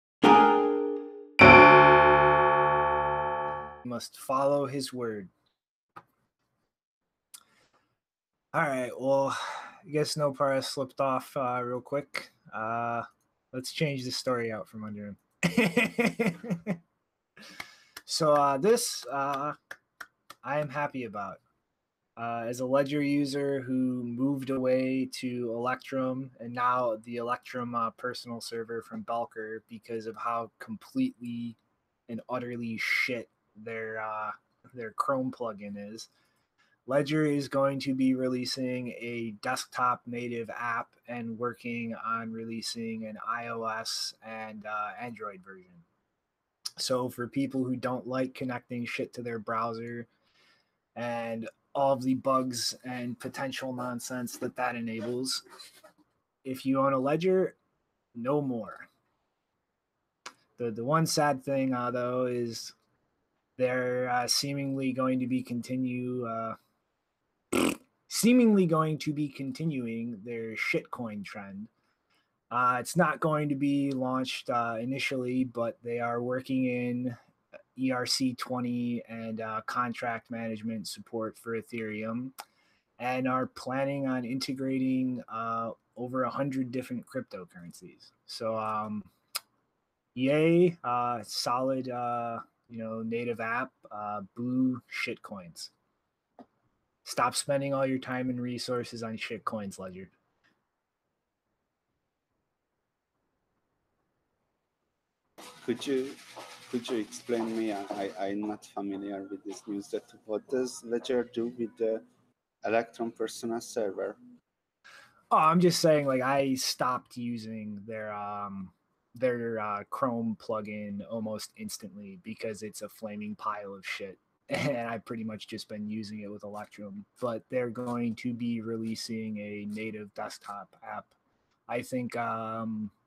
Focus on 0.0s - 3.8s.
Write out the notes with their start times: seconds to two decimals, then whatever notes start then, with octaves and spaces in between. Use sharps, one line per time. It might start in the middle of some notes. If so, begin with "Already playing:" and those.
0.24 D4 G#4 A#4 G5 G#5 A#5
1.39 D2 D7